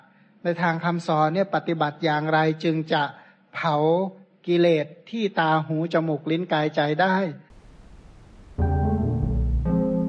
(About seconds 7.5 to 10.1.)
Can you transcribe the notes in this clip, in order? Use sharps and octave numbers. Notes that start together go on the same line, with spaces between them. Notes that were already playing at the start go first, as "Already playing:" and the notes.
E2 C#3 G3 G5
G#3 A3
A#2 D3
B1
F3 G#3 C4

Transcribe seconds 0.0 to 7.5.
ในทางคำสอนเนี่ยปฏิบัติอย่างไรจึงจะเผากิเลสที่ตาหูจมูกลิ้นกายใจได้